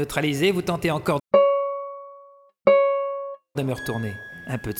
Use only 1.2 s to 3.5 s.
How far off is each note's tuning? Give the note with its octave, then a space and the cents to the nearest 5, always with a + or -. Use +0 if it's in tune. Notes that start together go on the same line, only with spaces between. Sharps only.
C#5 +15
C#5 +0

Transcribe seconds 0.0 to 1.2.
neutralisé, vous tentez encore